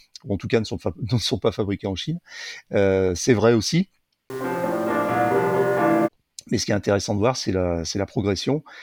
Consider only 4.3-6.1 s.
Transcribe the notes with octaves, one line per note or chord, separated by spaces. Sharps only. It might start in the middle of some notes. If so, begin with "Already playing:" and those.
Already playing: C3
F3 C4
C5
A2 D5
F3 A#3 D4 D5
C2 D5
C3 F3 A#4
C3 D5
E3 A3 D4 F4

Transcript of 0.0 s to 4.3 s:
ou en tout cas ne sont, ne sont pas fabriquées en Chine. Euh, c'est vrai aussi.